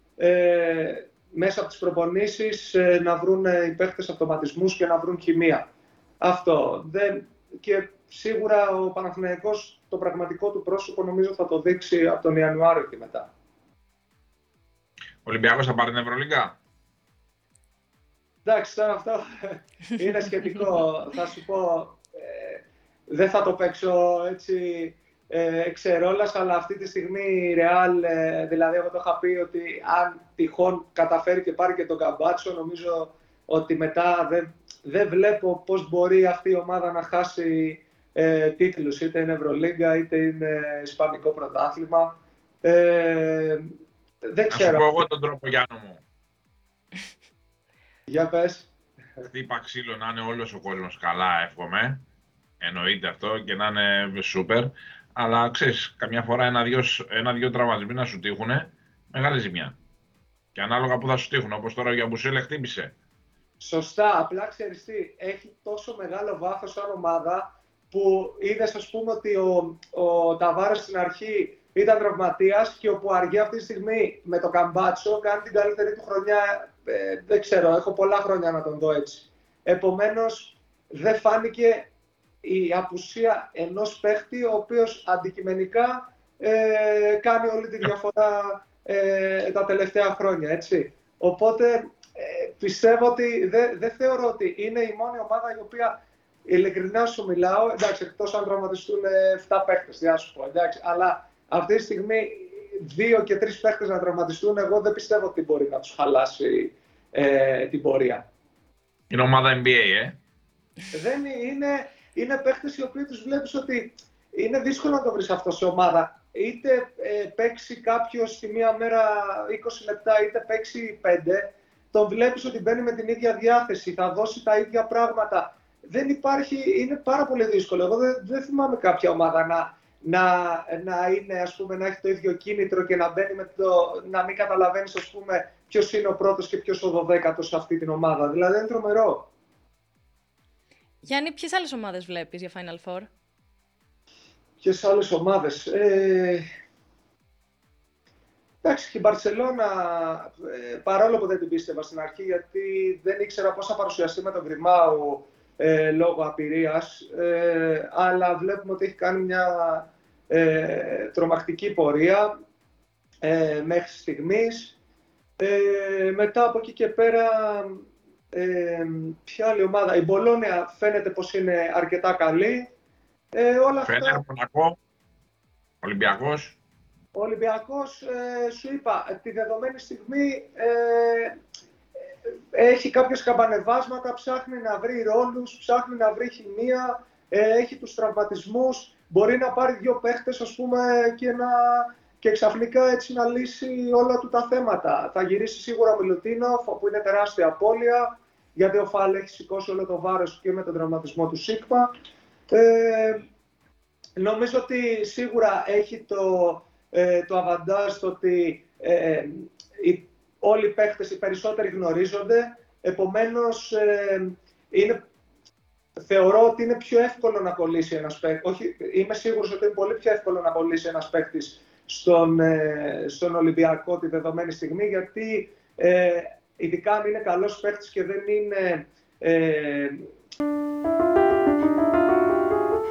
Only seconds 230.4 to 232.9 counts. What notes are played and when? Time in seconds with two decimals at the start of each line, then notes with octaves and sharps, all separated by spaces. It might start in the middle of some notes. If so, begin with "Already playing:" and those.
Already playing: D4
230.84 E4
231.00 F4
231.16 G4
231.31 G4
231.47 D4
231.62 D#4
231.78 E4
231.94 F4
232.09 F#4
232.30 G4
232.51 G#4
232.72 A4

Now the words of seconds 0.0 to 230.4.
Ε, μέσα από τις προπονήσεις ε, να βρουν οι παίχτες αυτοματισμούς και να βρουν χημεία. Αυτό. Δεν... Και σίγουρα ο Παναθηναϊκός το πραγματικό του πρόσωπο νομίζω θα το δείξει από τον Ιανουάριο και μετά. Ο Ολυμπιακός θα πάρει την Ευρωλίγκα; Εντάξει, τώρα αυτό είναι σχετικό. θα σου πω, ε, δεν θα το παίξω έτσι ε, ξερόλας, αλλά αυτή τη στιγμή η Real, ε, δηλαδή εγώ το είχα πει ότι αν τυχόν καταφέρει και πάρει και τον Καμπάτσο, νομίζω ότι μετά δεν, δεν βλέπω πώς μπορεί αυτή η ομάδα να χάσει ε, τίτλους, είτε είναι Ευρωλίγκα, είτε είναι Ισπανικό πρωτάθλημα. Ε, δεν ξέρω. Να σου πω εγώ τον τρόπο, Γιάννο μου. Για πες. Χτύπα ξύλο να είναι όλος ο κόσμος καλά, εύχομαι. Εννοείται αυτό και να είναι σούπερ. Αλλά ξέρεις, καμιά φορά ένα-δυο ένα, τραυματισμοί να σου τύχουν, μεγάλη ζημιά. Και ανάλογα που θα σου τύχουν, όπως τώρα για Μπουσέλε χτύπησε. Σωστά, απλά ξέρεις τι, έχει τόσο μεγάλο βάθος σαν ομάδα που είδες, ας πούμε, ότι ο, ο Ταβάρες στην αρχή ήταν τραυματίας και ο Πουαργέ αυτή τη στιγμή με το Καμπάτσο κάνει την καλύτερη του χρονιά. Ε, δεν ξέρω, έχω πολλά χρόνια να τον δω έτσι. Επομένως, δεν φάνηκε η απουσία ενός παίχτη ο οποίος αντικειμενικά ε, κάνει όλη τη διαφορά ε, τα τελευταία χρόνια, έτσι. Οπότε ε, πιστεύω ότι δεν δε θεωρώ ότι είναι η μόνη ομάδα η οποία ειλικρινά σου μιλάω, εντάξει, εκτός αν τραυματιστούν 7 παίχτες, τι σου πω, εντάξει, αλλά αυτή τη στιγμή δύο και τρεις παίχτες να τραυματιστούν, εγώ δεν πιστεύω ότι μπορεί να τους χαλάσει ε, την πορεία. Είναι ομάδα NBA, ε. Δεν είναι, είναι παίχτες οι οποίοι τους βλέπεις ότι είναι δύσκολο να το βρεις αυτό σε ομάδα. Είτε ε, παίξει κάποιος τη μία μέρα 20 λεπτά, είτε παίξει 5, τον βλέπεις ότι μπαίνει με την ίδια διάθεση, θα δώσει τα ίδια πράγματα. Δεν υπάρχει, είναι πάρα πολύ δύσκολο. Εγώ δεν, δεν θυμάμαι κάποια ομάδα να, να, να, είναι, ας πούμε, να έχει το ίδιο κίνητρο και να μπαίνει με το, να μην καταλαβαίνεις ας πούμε, ποιος είναι ο πρώτος και ποιος ο δωδέκατος σε αυτή την ομάδα. Δηλαδή είναι τρομερό. Γιάννη, ποιες άλλες ομάδες βλέπεις για Final Four? Ποιες άλλες ομάδες; Ε... Εντάξει, και η Μπαρσελόνα, ε, παρόλο που δεν την πίστευα στην αρχή, γιατί δεν ήξερα πώς θα παρουσιαστεί με τον Γκριμάου ε, λόγω απειρίας, ε, αλλά βλέπουμε ότι έχει κάνει μια ε, τρομακτική πορεία ε, μέχρι στιγμής. Ε, μετά από εκεί και πέρα ε, ποια άλλη ομάδα. Η Μπολόνια φαίνεται πως είναι αρκετά καλή. Ε, όλα Φαίνεται αυτά... Μονακό, Ολυμπιακός. Ο Ολυμπιακός, ε, σου είπα, τη δεδομένη στιγμή ε, έχει κάποιες καμπανεβάσματα, ψάχνει να βρει ρόλους, ψάχνει να βρει χημεία, ε, έχει τους τραυματισμούς, μπορεί να πάρει δύο παίχτες, ας πούμε, και, να, και ξαφνικά έτσι να λύσει όλα του τα θέματα. Θα γυρίσει σίγουρα ο Μιλουτίνοφ, που είναι τεράστια απώλεια, γιατί ο Φάλ έχει σηκώσει όλο το βάρος και με τον τραυματισμό του Σίγμα. Ε, νομίζω ότι σίγουρα έχει το, ε, το αβαντάζ το ότι ε, οι, όλοι οι παίχτες, οι περισσότεροι γνωρίζονται, επομένως ε, είναι, θεωρώ ότι είναι πιο εύκολο να κολλήσει ένας παίκτης, όχι, είμαι σίγουρος ότι είναι πολύ πιο εύκολο να κολλήσει ένας παίκτης στον, ε, στον Ολυμπιακό τη δεδομένη στιγμή, γιατί ε, ειδικά αν είναι καλός παίχτης και δεν είναι, ε,